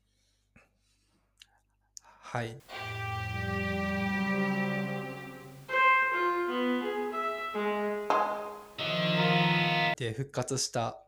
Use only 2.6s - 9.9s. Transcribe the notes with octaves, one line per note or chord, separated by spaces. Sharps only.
F2 A2 G4
G3
C#3 F#3 C4
C5
F4
B3
G#4
E5
G#3
G#3
D3 D#3 F3 D#5 E5 F#5
B3 F4 A4 A#4 D#6